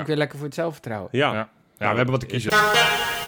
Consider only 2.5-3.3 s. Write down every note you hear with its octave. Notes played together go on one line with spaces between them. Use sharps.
G#3
A#3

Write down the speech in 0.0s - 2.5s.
ook weer lekker voor het zelfvertrouwen. Ja, Ja. ja, we hebben wat te Is kiezen.